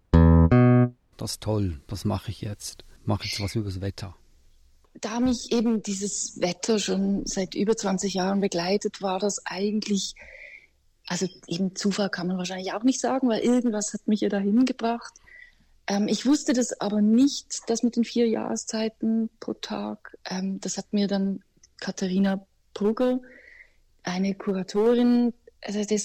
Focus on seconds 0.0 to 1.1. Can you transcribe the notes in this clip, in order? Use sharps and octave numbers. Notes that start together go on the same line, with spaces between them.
E2
B2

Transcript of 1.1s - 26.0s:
das ist toll, das mache ich jetzt, mache jetzt was über das Wetter? Da mich eben dieses Wetter schon seit über 20 Jahren begleitet, war das eigentlich also eben Zufall kann man wahrscheinlich auch nicht sagen, weil irgendwas hat mich ja dahin gebracht. Ähm, ich wusste das aber nicht, das mit den vier Jahreszeiten pro Tag. Ähm, das hat mir dann Katharina Brugger, eine Kuratorin also des